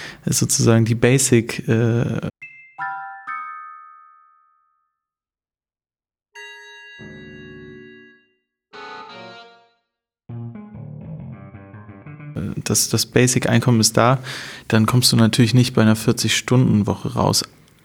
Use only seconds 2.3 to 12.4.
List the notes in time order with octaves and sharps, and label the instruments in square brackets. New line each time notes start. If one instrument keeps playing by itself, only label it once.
[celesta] C7 E7
G5 B5 E6 F6 G6 A6
D#6 E6 G6 A6 C#7
[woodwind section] G#4 A#5 [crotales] G#6 B6 F7
[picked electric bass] G#1 C#2 G#2 [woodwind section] A#3 D4 F#4
[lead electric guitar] B3 C#4 [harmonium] G#4 A4
[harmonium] A#2 F#3 [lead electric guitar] A#3
[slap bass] A#2
G#3
D1
G#1
F1
G2
G2
G#2
G2
D3
D3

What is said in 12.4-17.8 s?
das, das Basic-Einkommen ist da. Dann kommst du natürlich nicht bei einer 40-Stunden-Woche raus.